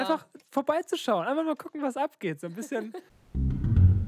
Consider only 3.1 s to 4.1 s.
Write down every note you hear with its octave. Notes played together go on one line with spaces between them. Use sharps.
C2
D4
A2
F#2
E1